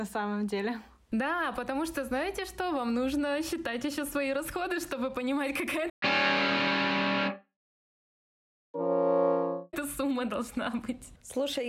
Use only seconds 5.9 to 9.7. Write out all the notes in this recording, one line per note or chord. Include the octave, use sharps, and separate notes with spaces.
G3 C#4
F3 C#4 A#4 C#5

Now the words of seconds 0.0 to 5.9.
на самом деле. Да, потому что знаете что? Вам нужно считать еще свои расходы, чтобы понимать, какая